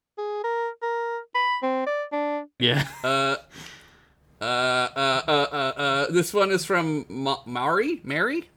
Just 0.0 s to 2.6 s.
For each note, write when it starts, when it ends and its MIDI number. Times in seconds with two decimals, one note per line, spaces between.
0.18 0.43 68
0.44 0.69 70
0.82 1.18 70
1.35 1.57 83
1.63 1.85 60
1.87 2.04 74
2.12 2.40 62